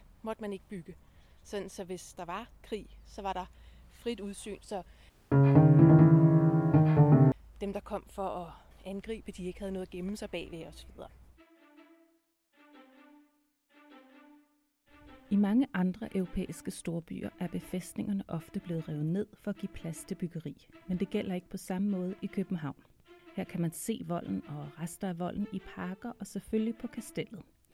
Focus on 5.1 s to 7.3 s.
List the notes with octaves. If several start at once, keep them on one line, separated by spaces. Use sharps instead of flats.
C#3
D#3
E3
D#3
E3
D#3
D3
C3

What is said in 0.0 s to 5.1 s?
måtte man ikke bygge. Sådan, så hvis der var krig, så var der frit udsyn, så